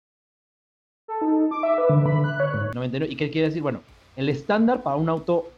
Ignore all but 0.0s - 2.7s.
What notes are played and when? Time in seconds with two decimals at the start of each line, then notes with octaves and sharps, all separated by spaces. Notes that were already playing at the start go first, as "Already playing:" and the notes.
1.08 A4
1.22 D#4
1.51 D6
1.63 E5
1.78 B4
1.90 D3
2.06 B5
2.24 F#6
2.40 C#5
2.54 G#2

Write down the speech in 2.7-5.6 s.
99. ¿Y qué quiere decir? Bueno, el estándar para un auto